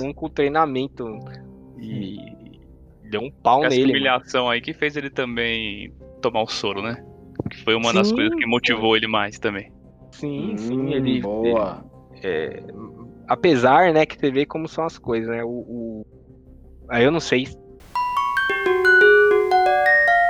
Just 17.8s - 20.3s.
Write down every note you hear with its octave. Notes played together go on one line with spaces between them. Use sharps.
B5
C#6
G6
G4
F#4
F#6
G#4
F#4
F#5
D5
A#6
F5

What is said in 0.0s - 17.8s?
comum com treinamento. E deu um pau Essa nele. mano. humilhação aí que fez ele também tomar o soro, né? Que foi uma das Sim. coisas que motivou ele mais também. Sim, Hum, sim, ele. Boa. é, apesar, né, que você vê como são as coisas, né? O, o- aí eu não sei,